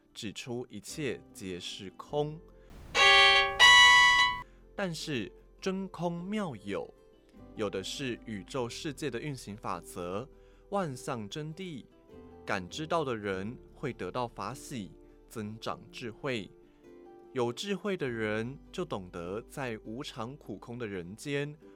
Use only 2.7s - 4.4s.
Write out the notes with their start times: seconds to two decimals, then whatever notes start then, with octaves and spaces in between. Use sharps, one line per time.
2.95 G4 C#5
3.59 B5 C#6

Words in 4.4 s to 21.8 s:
但是真空妙有，有的是宇宙世界的运行法则，万象真谛。感知到的人会得到法喜，增长智慧。有智慧的人就懂得在无常苦空的人间